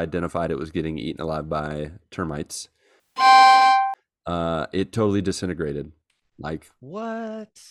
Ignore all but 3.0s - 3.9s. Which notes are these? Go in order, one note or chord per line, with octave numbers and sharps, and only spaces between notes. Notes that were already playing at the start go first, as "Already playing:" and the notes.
G5 C6